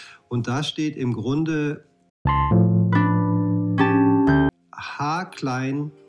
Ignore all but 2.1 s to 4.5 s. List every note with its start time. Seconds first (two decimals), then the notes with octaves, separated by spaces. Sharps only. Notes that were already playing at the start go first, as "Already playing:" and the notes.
2.25 C#2 A5 C6
2.51 A2 F3
2.92 D4 B4
3.78 C#4 G4 A5
4.27 D2 G6